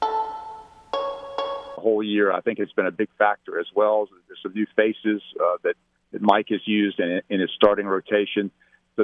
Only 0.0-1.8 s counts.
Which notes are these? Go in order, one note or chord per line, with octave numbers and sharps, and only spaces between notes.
A4
C#5
C#5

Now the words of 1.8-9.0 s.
whole year, I think, has been a big factor as well. There's some new faces uh, that, that Mike has used in, in his starting rotation. So